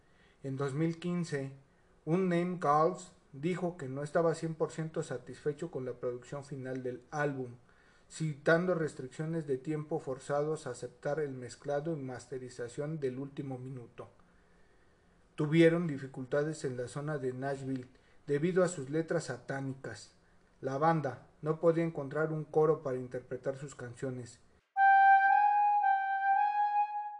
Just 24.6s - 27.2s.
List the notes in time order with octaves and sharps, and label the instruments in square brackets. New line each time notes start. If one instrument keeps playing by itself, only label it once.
[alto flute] G5
G#5
G5
G#5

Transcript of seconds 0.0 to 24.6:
En 2015, un name calls dijo que no estaba 100% satisfecho con la producción final del álbum citando restricciones de tiempo forzados a aceptar el mezclado y masterización del último minuto. Tuvieron dificultades en la zona de Nashville debido a sus letras satánicas. La banda no podía encontrar un coro para interpretar sus canciones.